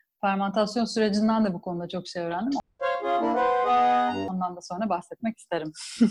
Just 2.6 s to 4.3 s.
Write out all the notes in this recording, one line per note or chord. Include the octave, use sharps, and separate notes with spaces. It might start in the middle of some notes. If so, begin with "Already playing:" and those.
C5 C#5 F5
C#4 F4 G#4
A#3 D4 E4
B4 C5 F#5
B3 G#4 D#5 F#5
G2 A#5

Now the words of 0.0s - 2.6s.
fermentasyon sürecinden de bu konuda çok şey öğrendim.